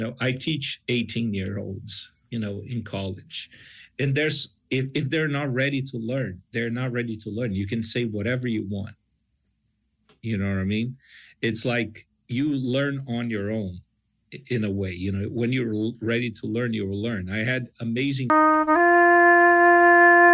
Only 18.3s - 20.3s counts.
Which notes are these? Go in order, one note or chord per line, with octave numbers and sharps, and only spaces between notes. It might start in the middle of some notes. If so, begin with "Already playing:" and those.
Already playing: D#4
D#4
F4